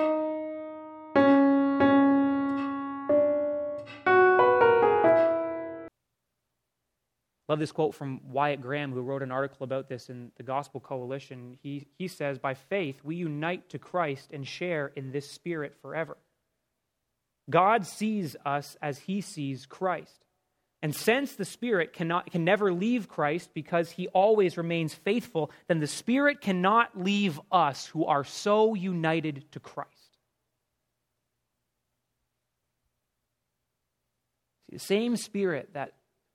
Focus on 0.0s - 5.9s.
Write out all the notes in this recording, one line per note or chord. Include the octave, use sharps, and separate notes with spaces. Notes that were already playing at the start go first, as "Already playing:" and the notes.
Already playing: D#4
C#4
C#4
D4
F#4
B4
A#4
G#4
E4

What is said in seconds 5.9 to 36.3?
Love this quote from Wyatt Graham, who wrote an article about this in the Gospel Coalition. He, he says, By faith, we unite to Christ and share in this Spirit forever. God sees us as he sees Christ. And since the Spirit cannot, can never leave Christ because he always remains faithful, then the Spirit cannot leave us who are so united to Christ. See, the same Spirit that